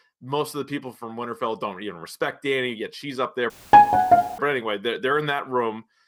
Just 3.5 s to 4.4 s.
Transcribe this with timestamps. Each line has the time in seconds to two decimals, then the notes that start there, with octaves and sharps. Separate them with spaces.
3.73 G#5
3.93 F#5
4.11 F5